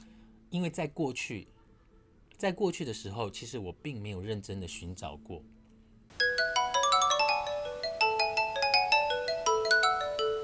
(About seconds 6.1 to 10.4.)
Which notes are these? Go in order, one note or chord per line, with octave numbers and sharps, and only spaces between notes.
B4 G#6
E5 F#6
F#5 B5
C#5 B5
D6
F#5 E6
D6
D5 C#6
A5
F#5 G#5
D5
B4
E5
A4 A5
E5 G#5
E5 A5
C#5
G#5
F#5 G#5
D5 A5
B4
E5
A4 B5
E5
F#6
F#5 E6
D5
A4